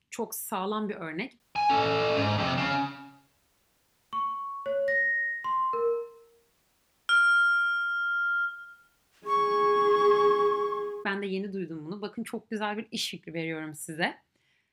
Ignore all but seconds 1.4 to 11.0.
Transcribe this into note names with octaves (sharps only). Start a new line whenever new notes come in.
G#5
C#4 A4
G#2
F2 C3
C#3
C#6
C#5
A#6
C6
A#4
F6
G#4 C#6